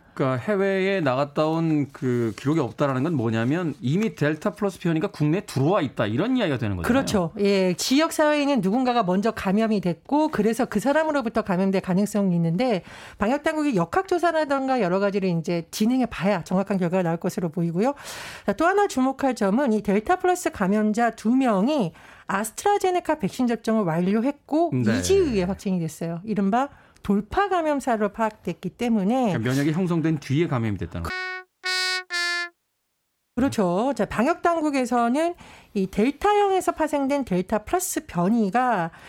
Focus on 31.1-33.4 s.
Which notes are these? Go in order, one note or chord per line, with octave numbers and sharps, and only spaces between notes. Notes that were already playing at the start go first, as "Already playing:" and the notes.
Already playing: F#4
F#4
F4